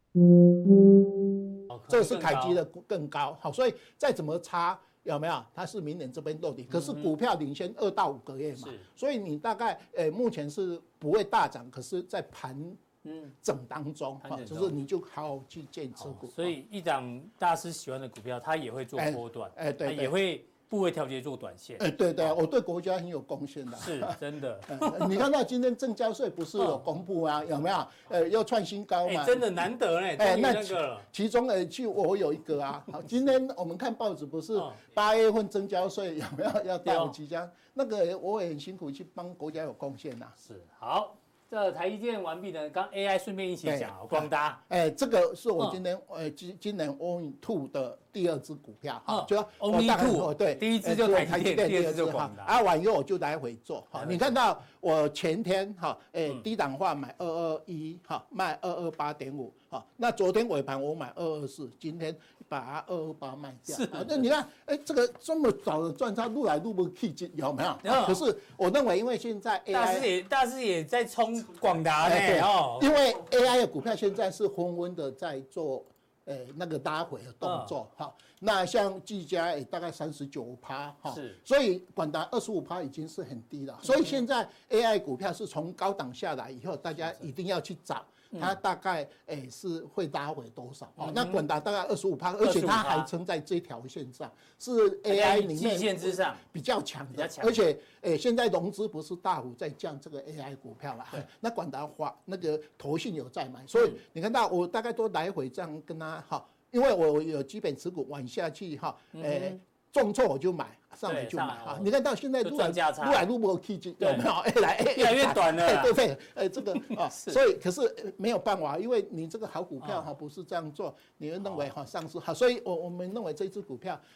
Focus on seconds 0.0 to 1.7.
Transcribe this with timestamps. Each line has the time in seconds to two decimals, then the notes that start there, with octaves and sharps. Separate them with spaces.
0.16 F3
0.66 G3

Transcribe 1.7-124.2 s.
这个是凯基的更高。好，所以再怎么差。有没有？它是明年这边落地，可是股票领先二到五个月嘛，所以你大概呃目前是不会大涨，可是在盘整当中，就是你就好好去建持股。所以一档大师喜欢的股票，他也会做波段，哎，对，也会。部位调节做短线，哎，对对，我对国家很有贡献的，是真的。你看到今天证交税不是有公布啊？有没有？呃，又创新高嘛？真的难得嘞。哎，那个其中呃，就我有一个啊。好，今天我们看报纸，不是八月份证交税有没有要到即将？那个我也很辛苦去帮国家有贡献呐。是好，这台积电完毕呢，刚 AI 顺便一起讲，广达，哎，这个是我今年呃今今年 Only Two 的第二支股票，哈，就 Only Two，对，第一支就台积电，第二支就广达，啊，完以后我就来回做，好，你看到我前天哈，哎，低档化买二二一，哈，卖二二八点五，哈，那昨天尾盘我买二二四，今天 把它二二八卖掉，是，那你看，哎，这个这么早的赚，差入来入不去，有没有？可是我认为，因为现在 AI 大师也大师也在冲。广达的哦，因为 AI 的股票现在是昏昏的在做，诶，那个拉回的动作哈。那像技嘉也大概三十九趴哈，是，所以广达二十五趴已经是很低了。所以现在 AI 股票是从高档下来以后，大家一定要去找。它大概诶、欸、是会拉回多少？哦，那广达大概二十五趴，而且它还撑在这条线上，是 AI 里面线之上。比较强的，而且诶、欸、现在融资不是大幅在降这个 AI 股票了，那广达华那个投信有在买，所以你看到我大概都来回这样跟他哈，因为我有基本持股往下去哈，诶、欸。重挫我就买，上来就买啊！你看到现在路来路来路不 K G 有没有？哎来哎越来越短了，对不对？哎这个 啊，所以可是没有办法，因为你这个好股票哈不是这样做，你们认为哈上市好，所以我我们认为这支股票，